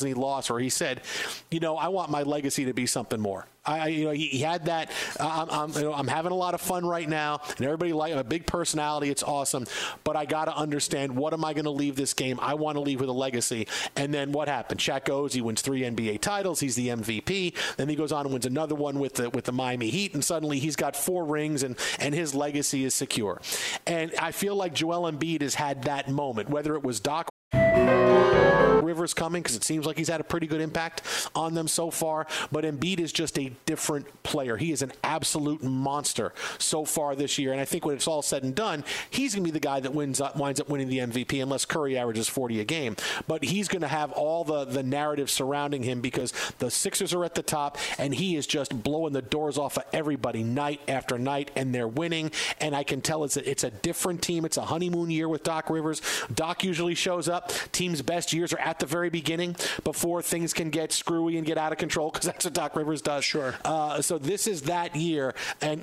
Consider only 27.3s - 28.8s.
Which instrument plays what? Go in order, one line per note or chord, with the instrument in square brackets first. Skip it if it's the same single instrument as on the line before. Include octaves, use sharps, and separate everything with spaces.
[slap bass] B1 G2 C3 [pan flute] E5
[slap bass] B1 B2 F#3 [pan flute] F#4
[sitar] B4 [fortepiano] C5 D#5
[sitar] A2 G3
[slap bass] G1 E3 [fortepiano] B3 C#5
[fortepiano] C4 [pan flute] A4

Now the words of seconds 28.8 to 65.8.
Rivers coming, because it seems like he's had a pretty good impact on them so far. But Embiid is just a different player. He is an absolute monster so far this year. And I think when it's all said and done, he's going to be the guy that wins up, winds up winning the MVP, unless Curry averages 40 a game. But he's going to have all the, the narrative surrounding him because the Sixers are at the top, and he is just blowing the doors off of everybody night after night, and they're winning. And I can tell it's a, it's a different team. It's a honeymoon year with Doc Rivers. Doc usually shows up. Team's best years are at the very beginning before things can get screwy and get out of control because that's what Doc Rivers does. Sure. Uh, so this is that year, and,